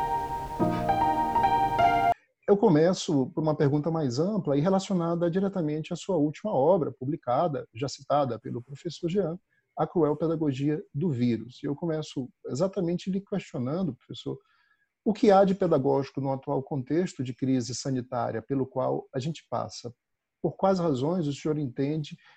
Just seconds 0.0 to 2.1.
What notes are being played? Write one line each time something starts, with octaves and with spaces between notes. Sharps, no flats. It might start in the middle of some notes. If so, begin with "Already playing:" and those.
Already playing: G5 A#5
A#2 F3 D#4
G5
A#5
A#5
G5
F5
G5